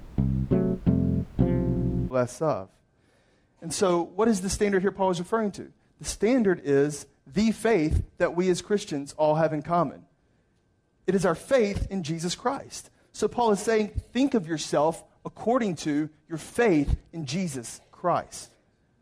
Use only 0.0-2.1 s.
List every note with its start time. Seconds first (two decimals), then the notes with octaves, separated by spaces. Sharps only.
0.18 C2
0.51 C3 F#3 A3
0.86 F2 C3 G3 A3
1.39 B1 C3 F3